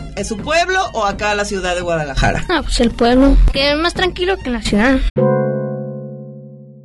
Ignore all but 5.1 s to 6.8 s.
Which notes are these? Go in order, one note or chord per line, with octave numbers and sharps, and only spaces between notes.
C#3 G#3 A3 F#4 B4 C5